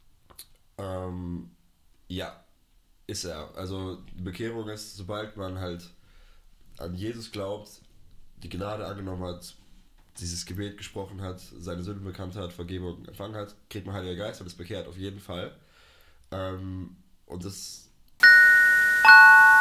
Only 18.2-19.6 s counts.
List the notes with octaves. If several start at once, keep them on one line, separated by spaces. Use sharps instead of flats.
F#6 A#6
A5 C#6 F#6